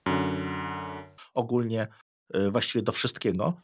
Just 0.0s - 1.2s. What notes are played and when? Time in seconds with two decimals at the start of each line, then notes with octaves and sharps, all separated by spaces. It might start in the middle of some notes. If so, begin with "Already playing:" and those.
0.06 F#2 D3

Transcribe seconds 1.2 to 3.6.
ogólnie y, właściwie do wszystkiego,